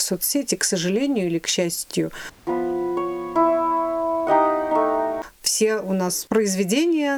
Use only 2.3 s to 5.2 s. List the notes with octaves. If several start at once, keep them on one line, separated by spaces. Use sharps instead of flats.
F3 B3 F#5 B5
C#5
E4
D#4 G4 D#5 F#5
A3 D#4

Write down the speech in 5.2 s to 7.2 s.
все у нас произведения